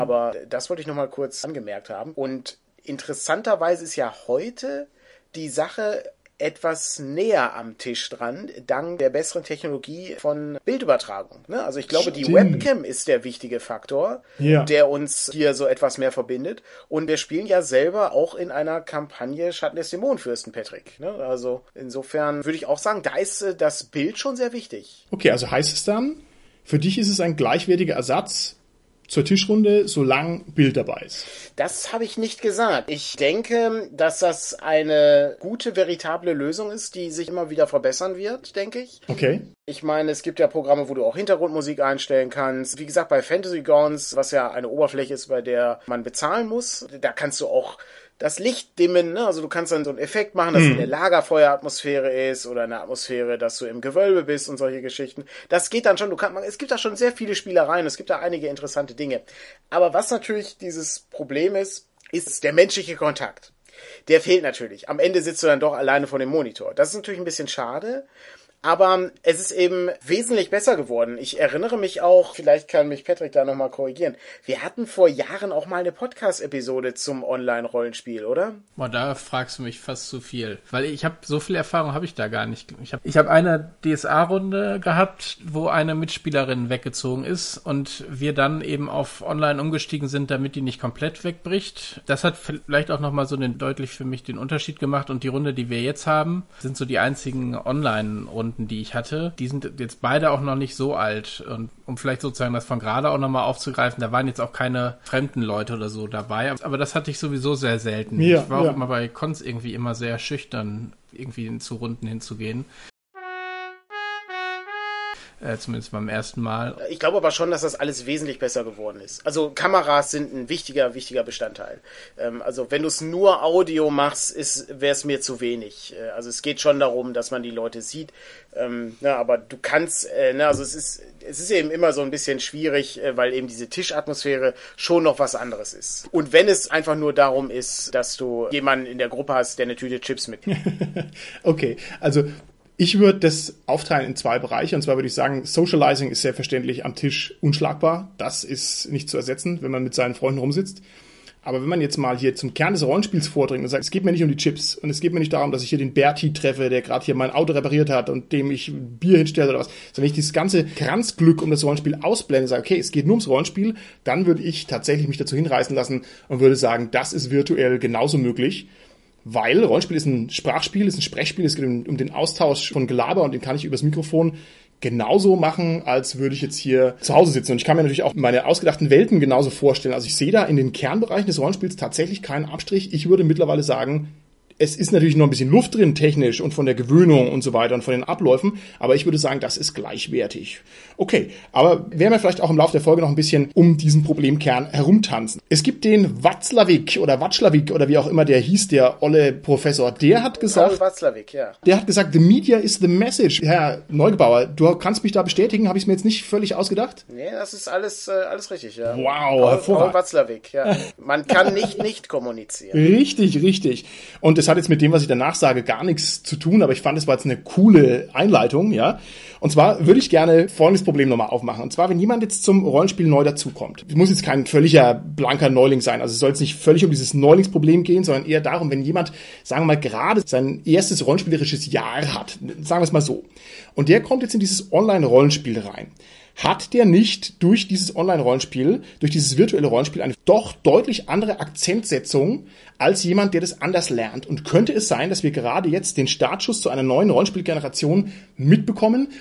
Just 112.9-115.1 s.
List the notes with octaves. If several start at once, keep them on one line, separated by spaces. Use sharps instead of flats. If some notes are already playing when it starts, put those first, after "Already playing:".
F#4
G#4
F#4
G#4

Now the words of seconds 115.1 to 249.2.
äh, zumindest beim ersten Mal. Ich glaube aber schon, dass das alles wesentlich besser geworden ist. Also Kameras sind ein wichtiger, wichtiger Bestandteil. Ähm, also wenn du es nur Audio machst, wäre es mir zu wenig. Äh, also es geht schon darum, dass man die Leute sieht. Ähm, na, aber du kannst, äh, na, also es ist, es ist eben immer so ein bisschen schwierig, äh, weil eben diese Tischatmosphäre schon noch was anderes ist. Und wenn es einfach nur darum ist, dass du jemanden in der Gruppe hast, der eine Tüte Chips mit. okay, also ich würde das aufteilen in zwei Bereiche. Und zwar würde ich sagen, Socializing ist selbstverständlich am Tisch unschlagbar. Das ist nicht zu ersetzen, wenn man mit seinen Freunden rumsitzt. Aber wenn man jetzt mal hier zum Kern des Rollenspiels vordringt und sagt, es geht mir nicht um die Chips und es geht mir nicht darum, dass ich hier den Berti treffe, der gerade hier mein Auto repariert hat und dem ich Bier hinstelle oder was, sondern ich dieses ganze Kranzglück um das Rollenspiel ausblende und sage, okay, es geht nur ums Rollenspiel, dann würde ich tatsächlich mich dazu hinreißen lassen und würde sagen, das ist virtuell genauso möglich. Weil Rollenspiel ist ein Sprachspiel, ist ein Sprechspiel, es geht um, um den Austausch von Gelaber und den kann ich übers Mikrofon genauso machen, als würde ich jetzt hier zu Hause sitzen. Und ich kann mir natürlich auch meine ausgedachten Welten genauso vorstellen. Also ich sehe da in den Kernbereichen des Rollenspiels tatsächlich keinen Abstrich. Ich würde mittlerweile sagen, es ist natürlich noch ein bisschen Luft drin, technisch und von der Gewöhnung und so weiter und von den Abläufen, aber ich würde sagen, das ist gleichwertig. Okay, aber werden wir vielleicht auch im Laufe der Folge noch ein bisschen um diesen Problemkern herumtanzen. Es gibt den Watzlawick oder Watschlawick oder wie auch immer der hieß, der olle Professor, der hat gesagt, Watzlawick, ja. der hat gesagt, the media is the message. Herr Neugebauer, du kannst mich da bestätigen, habe ich es mir jetzt nicht völlig ausgedacht? Nee, das ist alles, äh, alles richtig, ja. Wow, Paul, hervorragend. Paul Watzlawick, ja. Man kann nicht nicht kommunizieren. Richtig, richtig. Und es hat jetzt mit dem, was ich danach sage, gar nichts zu tun, aber ich fand, es war jetzt eine coole Einleitung, ja. Und zwar würde ich gerne folgendes Problem nochmal aufmachen. Und zwar, wenn jemand jetzt zum Rollenspiel neu dazukommt, es muss jetzt kein völliger blanker Neuling sein. Also es soll jetzt nicht völlig um dieses Neulingsproblem gehen, sondern eher darum, wenn jemand, sagen wir mal, gerade sein erstes rollenspielerisches Jahr hat, sagen wir es mal so. Und der kommt jetzt in dieses Online-Rollenspiel rein hat der nicht durch dieses Online-Rollenspiel, durch dieses virtuelle Rollenspiel eine doch deutlich andere Akzentsetzung als jemand, der das anders lernt. Und könnte es sein, dass wir gerade jetzt den Startschuss zu einer neuen Rollenspielgeneration mitbekommen,